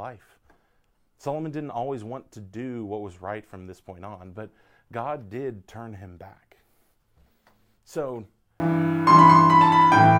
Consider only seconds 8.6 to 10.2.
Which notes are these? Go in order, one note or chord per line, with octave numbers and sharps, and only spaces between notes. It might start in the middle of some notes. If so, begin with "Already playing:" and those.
Already playing: G2 E3
G2 E3 C6
B5
C6
B5
A5
B5
A2 E3 G5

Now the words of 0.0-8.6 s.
life. Solomon didn't always want to do what was right from this point on, but God did turn him back. So,